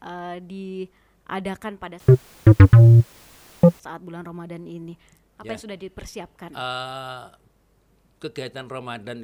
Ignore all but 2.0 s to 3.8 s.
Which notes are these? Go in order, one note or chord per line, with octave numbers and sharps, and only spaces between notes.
C3
A2
G2
A#2
F3